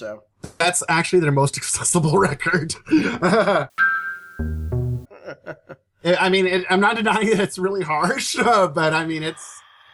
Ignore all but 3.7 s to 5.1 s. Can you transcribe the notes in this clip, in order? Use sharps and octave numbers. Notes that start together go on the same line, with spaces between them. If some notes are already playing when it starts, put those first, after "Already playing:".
E6 F6 G6
D#2
B2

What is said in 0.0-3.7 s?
So That's actually their most accessible record.